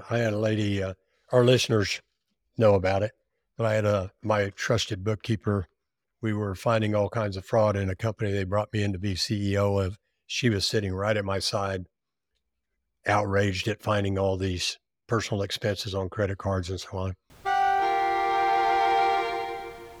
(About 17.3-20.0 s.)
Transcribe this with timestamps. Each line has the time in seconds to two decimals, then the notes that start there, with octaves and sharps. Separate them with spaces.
17.45 G4 F#5
17.81 F4 A#4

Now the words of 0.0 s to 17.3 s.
I had a lady, uh, our listeners know about it, but I had a my trusted bookkeeper. We were finding all kinds of fraud in a company they brought me in to be CEO of. She was sitting right at my side, outraged at finding all these personal expenses on credit cards and so on.